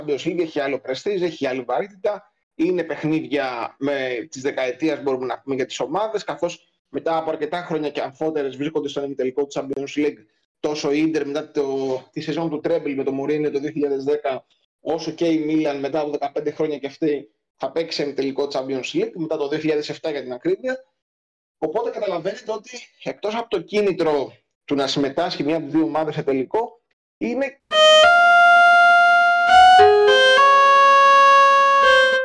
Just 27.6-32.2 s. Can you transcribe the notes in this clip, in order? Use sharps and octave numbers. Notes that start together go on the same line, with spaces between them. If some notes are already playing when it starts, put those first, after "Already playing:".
D#5
F5
F#5
G#4
C5
C#5
C5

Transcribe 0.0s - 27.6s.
Champions League έχει άλλο πρεστίζ, έχει άλλη βαρύτητα είναι παιχνίδια με τις δεκαετίες μπορούμε να πούμε για τις ομάδες καθώς μετά από αρκετά χρόνια και αμφότερες βρίσκονται στον ημιτελικό του Champions League τόσο η Ίντερ μετά το, τη σεζόν του Τρέμπλ με το Μουρίνιο το 2010 όσο και η Μίλαν μετά από 15 χρόνια και αυτή θα παίξει σε ημιτελικό Champions League μετά το 2007 για την ακρίβεια οπότε καταλαβαίνετε ότι εκτός από το κίνητρο του να συμμετάσχει μια από τις δύο ομάδες σε τελικό είναι